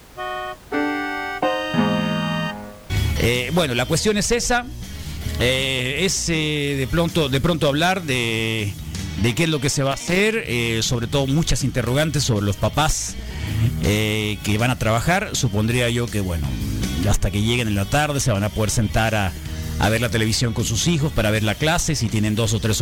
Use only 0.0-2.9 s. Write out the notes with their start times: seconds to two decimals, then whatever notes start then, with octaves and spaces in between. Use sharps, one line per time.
0.17 F#4 D#5
0.72 D4 G4 A4 F#5
1.42 D#4 C5 D#5 F#5 A#5 G6
1.74 E2 G#2 E3 A#3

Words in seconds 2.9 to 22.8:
Eh, bueno, la cuestión es esa. Es de pronto, de pronto hablar de, de qué es lo que se va a hacer, sobre todo muchas interrogantes sobre los papás eh, que van a trabajar. Supondría yo que, bueno, hasta que lleguen en la tarde se van a poder sentar a, ver la televisión con sus hijos para ver la clase, si tienen dos o tres